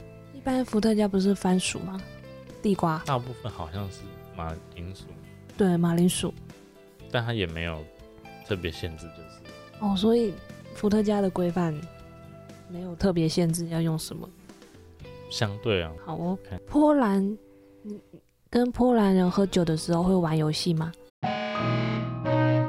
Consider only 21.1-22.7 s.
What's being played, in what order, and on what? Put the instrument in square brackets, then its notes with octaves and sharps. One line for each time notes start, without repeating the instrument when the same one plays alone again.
[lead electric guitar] A3 D#5 [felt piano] F#5
[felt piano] B1 E3 D#6
[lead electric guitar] B2 [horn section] D#4 [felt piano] C#5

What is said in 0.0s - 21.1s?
一般伏特加不是番薯吗？地瓜，大部分好像是马铃薯，对，马铃薯。但它也没有特别限制，就是哦，所以伏特加的规范没有特别限制要用什么。相对啊，好哦 OK，波兰，你跟波兰人喝酒的时候会玩游戏吗？